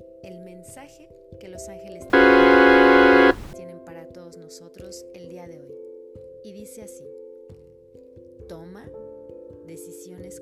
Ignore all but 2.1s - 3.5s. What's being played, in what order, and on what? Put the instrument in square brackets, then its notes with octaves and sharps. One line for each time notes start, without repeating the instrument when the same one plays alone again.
[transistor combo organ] C#4 F4 F#4 G#4 B4 C5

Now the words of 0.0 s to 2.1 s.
el mensaje que los ángeles